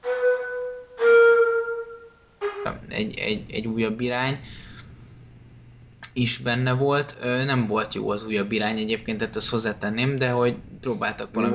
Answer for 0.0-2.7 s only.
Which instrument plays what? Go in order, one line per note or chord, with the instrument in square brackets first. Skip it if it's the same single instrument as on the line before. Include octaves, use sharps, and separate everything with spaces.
[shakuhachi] B4
A#4
G#4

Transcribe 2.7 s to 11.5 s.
egy, egy, egy újabb irány is benne volt. Nem volt jó az újabb irány egyébként, tehát azt hozzátenném, de hogy próbáltak Mi valamit